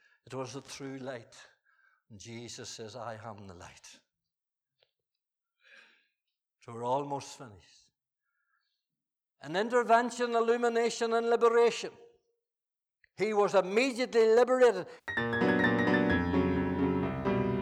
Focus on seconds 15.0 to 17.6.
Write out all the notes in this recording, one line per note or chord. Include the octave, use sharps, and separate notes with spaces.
A#6
A#2 A6
G#6
F#3 B3 D4
G#6
A#6
A#2 A6
A#6
F#3 B3 D4
A6
F2 G#6
C#3 F#3
F2
C#3 F#3
C2
B2 G3